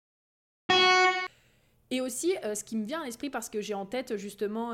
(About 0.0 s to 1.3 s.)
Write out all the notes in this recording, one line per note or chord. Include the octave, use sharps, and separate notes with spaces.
F#4